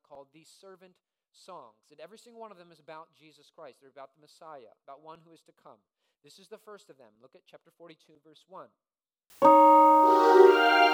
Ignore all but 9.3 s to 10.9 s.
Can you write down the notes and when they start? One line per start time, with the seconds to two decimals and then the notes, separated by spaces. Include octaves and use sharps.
9.42 D#4 C#5
10.00 F#4 G4 A#4
10.39 F5 G5 F6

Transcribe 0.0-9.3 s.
called the servant songs. And every single one of them is about Jesus Christ. They're about the Messiah, about one who is to come. This is the first of them. Look at chapter 42, verse 1.